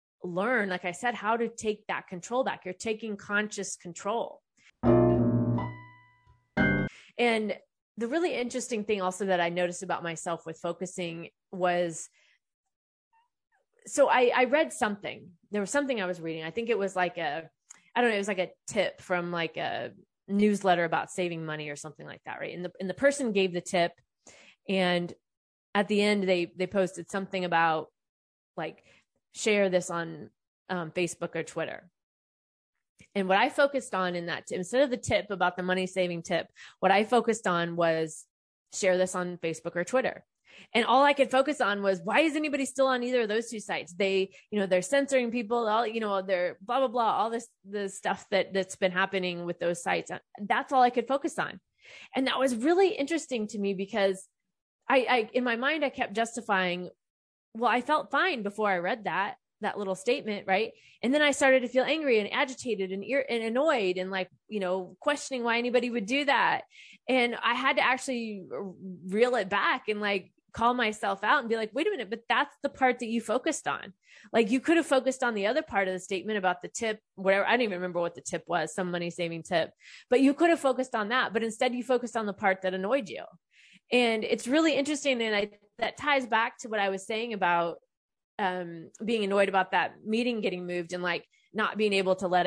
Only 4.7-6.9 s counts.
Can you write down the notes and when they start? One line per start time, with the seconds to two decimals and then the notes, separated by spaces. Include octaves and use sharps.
4.83 B1 F4 D5
5.15 B1 A#2
5.58 B5
6.57 F#1 G2 C#4 F#6 G6 C7